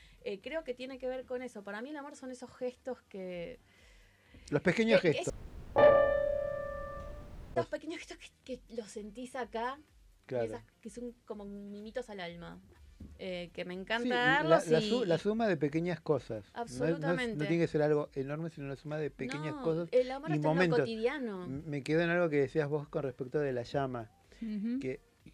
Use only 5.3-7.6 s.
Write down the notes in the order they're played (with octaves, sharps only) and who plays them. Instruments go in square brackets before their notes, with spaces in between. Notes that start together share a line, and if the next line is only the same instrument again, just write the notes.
[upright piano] C#5 D5 E5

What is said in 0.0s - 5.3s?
eh, creo que tiene que ver con eso. Para mí el amor son esos gestos que Los pequeños que- gestos.